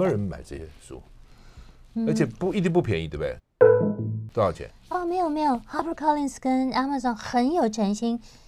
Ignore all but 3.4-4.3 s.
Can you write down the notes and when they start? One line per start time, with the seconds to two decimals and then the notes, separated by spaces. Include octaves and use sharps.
3.61 A2 A4 B4
3.80 E3 G#3
3.99 A2